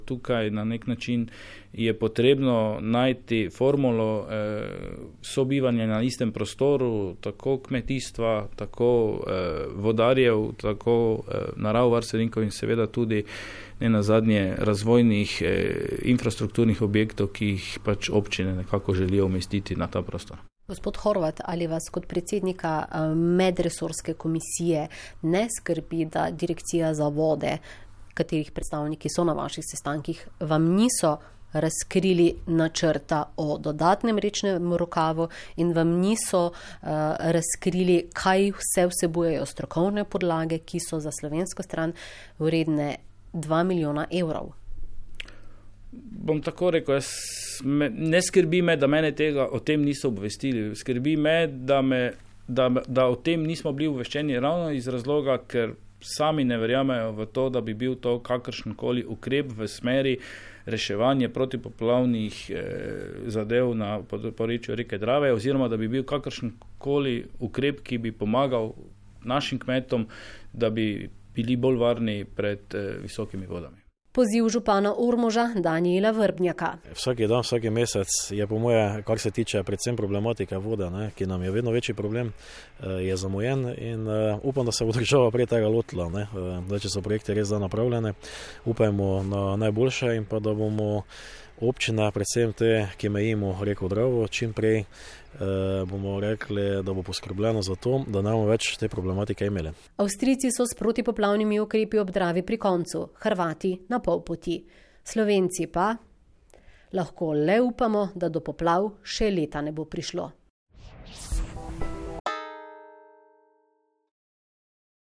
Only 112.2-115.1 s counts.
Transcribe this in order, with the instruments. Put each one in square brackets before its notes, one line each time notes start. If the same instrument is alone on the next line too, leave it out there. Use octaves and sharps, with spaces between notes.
[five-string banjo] D#4 G#4 A4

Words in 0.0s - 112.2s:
tukaj na nek način je potrebno najti formulo eh, sobivanja na istem prostoru, tako kmetijstva, tako eh, vodarjev, tako eh, naravovarstvenikov in seveda tudi ne na zadnje razvojnih eh, infrastrukturnih objektov, ki jih pač občine nekako želijo umestiti na ta prostor. Gospod Horvat, ali vas kot predsednika eh, medresorske komisije ne skrbi, da direkcija za vode, katerih predstavniki so na vaših sestankih, vam niso razkrili načrta o dodatnem rečnem rokavu in vam niso uh, razkrili, kaj vse vsebujejo strokovne podlage, ki so za slovensko stran vredne 2 milijona evrov? Bom tako rekel, me, ne skrbi me, da me tega o tem niso obvestili. Skrbi me da, me, da, da o tem nismo bili obveščeni ravno iz razloga, ker sami ne verjamejo v to, da bi bil to kakršen koli ukrep v smeri reševanja protipoplavnih eh, zadev na porečju reke Drave, oziroma da bi bil kakršen koli ukrep, ki bi pomagal našim kmetom, da bi bili bolj varni pred eh, visokimi vodami. Poziv župana Urmoža Daniela Vrbnjaka. Vsaki dan, vsaki mesec je po moje, kar se tiče predvsem problematike vode, ne, ki nam je vedno večji problem, eh, je zamujen in uh, upam, da se bo država prej tega lotila. Uh, da če so projekte res da napravljene, upajmo na najboljše in pa da bomo občina, predvsem te, ki mejimo reko Dravo, čim prej eh, bomo rekli, da bo poskrbljeno za to, da ne bomo več te problematike imeli. Avstrijci so s protipoplavnimi ukrepi ob Dravi pri koncu, Hrvati na pol poti. Slovenci pa lahko le upamo, da do poplav še leta ne bo prišlo.